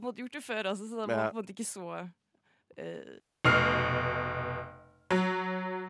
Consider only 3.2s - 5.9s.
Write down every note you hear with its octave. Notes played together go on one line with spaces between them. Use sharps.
F1 B2 F6 C7
F#3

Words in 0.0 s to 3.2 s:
på en måte gjort det før altså, så det var på en måte ikke så uh,